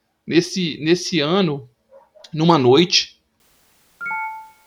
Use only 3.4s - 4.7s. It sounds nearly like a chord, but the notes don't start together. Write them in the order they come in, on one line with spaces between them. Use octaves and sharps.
F6 C#7 A5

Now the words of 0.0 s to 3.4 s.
Nesse, nesse ano, numa noite,